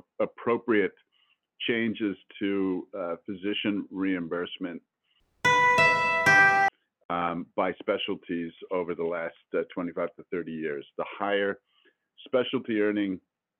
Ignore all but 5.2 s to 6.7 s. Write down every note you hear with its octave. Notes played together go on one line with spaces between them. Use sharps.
B4
E5
G4